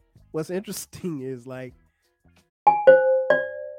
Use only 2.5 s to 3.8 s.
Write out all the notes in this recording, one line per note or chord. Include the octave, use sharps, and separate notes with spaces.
G#5
C5
D5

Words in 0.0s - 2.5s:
what's interesting is like